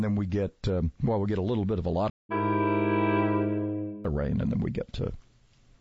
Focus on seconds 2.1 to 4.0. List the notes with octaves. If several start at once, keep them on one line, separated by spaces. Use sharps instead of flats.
G#2 E4 G4 A#4